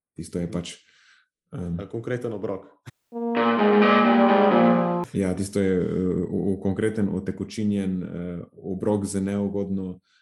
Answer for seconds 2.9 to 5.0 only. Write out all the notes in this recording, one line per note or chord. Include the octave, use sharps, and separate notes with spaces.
A#3
A#2
G#2 G#3
G#2
A#2
A#2 G3
G#2
A#2 F3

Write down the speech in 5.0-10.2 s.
ja, tisto je v konkreten, otekočinjen uh, obrok z neugodno